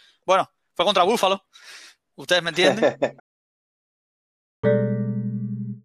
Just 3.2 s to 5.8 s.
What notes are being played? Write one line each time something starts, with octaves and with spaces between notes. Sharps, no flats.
B2 G3 G#3 A4 D5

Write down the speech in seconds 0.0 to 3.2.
Bueno, fue contra Buffalo. Ustedes me entienden.